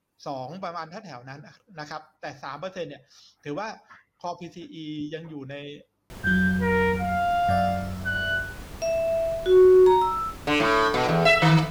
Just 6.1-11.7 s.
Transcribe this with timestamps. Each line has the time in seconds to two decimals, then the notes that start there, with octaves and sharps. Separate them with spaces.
6.24 F2 F#3 G6
6.61 A#4
7.00 F5
7.49 F#2 D5 E5
8.06 F#6
8.82 E5
9.46 F#4
9.86 A#5
10.01 E6
10.47 D3
10.60 A2
10.94 B2
11.09 E2
11.25 E5
11.42 D#3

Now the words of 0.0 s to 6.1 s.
สองประมาณแถวนั้นนะครับ แต่สามเปอร์เซ็นเนี่ยถือว่า คอ PCE ยังอยู่ใน